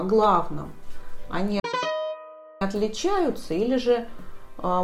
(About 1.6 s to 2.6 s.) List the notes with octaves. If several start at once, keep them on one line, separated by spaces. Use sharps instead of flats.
A#4
B4
D#5